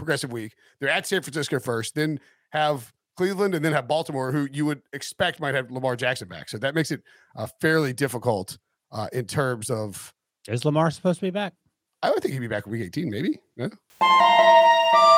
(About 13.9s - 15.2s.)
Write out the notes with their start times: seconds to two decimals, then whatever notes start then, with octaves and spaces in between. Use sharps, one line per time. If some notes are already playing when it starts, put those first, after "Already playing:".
14.01 A5 C6
14.20 F5 A#5
14.39 E5
14.93 E5 D6